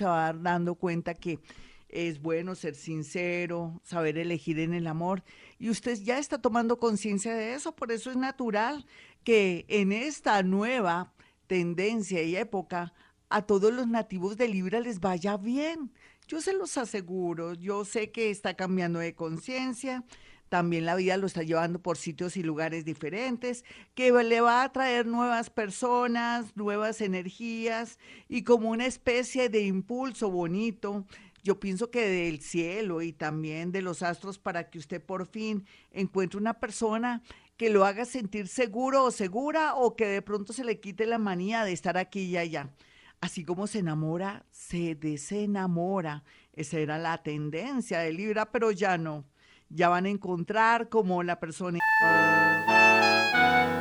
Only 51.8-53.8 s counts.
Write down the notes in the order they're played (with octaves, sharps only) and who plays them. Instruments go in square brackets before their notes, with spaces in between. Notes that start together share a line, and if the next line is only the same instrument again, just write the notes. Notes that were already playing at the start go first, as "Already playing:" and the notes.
Already playing: [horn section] A5
G#2 E3 A3
A2 F#3 A3 A5
G#5
F#2 E3 B3 F#5